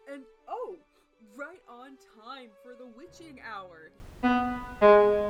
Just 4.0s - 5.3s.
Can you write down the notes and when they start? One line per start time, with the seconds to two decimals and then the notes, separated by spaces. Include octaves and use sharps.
4.23 B3
4.82 G#3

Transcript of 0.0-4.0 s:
And oh, right on time for the witching hour.